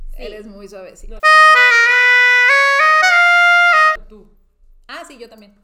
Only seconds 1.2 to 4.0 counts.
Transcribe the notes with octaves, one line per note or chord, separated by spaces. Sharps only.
D#5
B4
A#4
B4
C#5
D#5
F#5
F5
D#5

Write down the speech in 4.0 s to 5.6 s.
No, tú. Ah, sí, yo también.